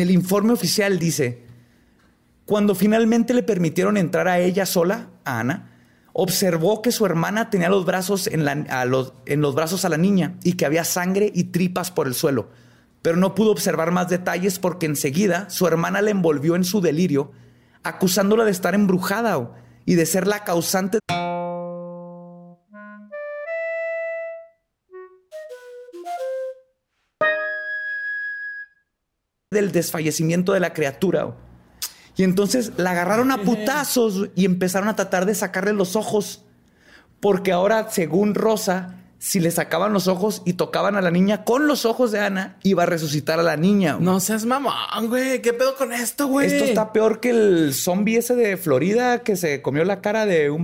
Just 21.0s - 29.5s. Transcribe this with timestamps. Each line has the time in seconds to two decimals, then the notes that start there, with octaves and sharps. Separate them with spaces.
21.09 F3
22.70 G#3
23.12 D5
23.47 E5
24.92 F#4
25.32 D#5
25.50 B4
25.93 F4
26.05 F5
26.19 C5
27.21 D#5 G#6